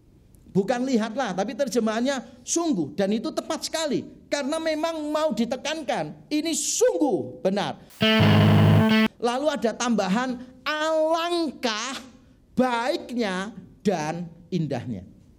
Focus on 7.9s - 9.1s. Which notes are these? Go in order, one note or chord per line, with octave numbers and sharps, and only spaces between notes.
A3
G#2 D#3 G#3
A3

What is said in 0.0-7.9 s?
Bukan lihatlah, tapi terjemahannya sungguh dan itu tepat sekali karena memang mau ditekankan ini sungguh benar.